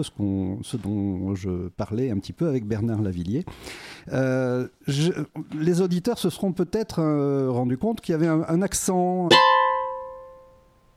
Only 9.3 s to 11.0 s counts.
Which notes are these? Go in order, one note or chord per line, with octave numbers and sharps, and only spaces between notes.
C5 A5 B5 C6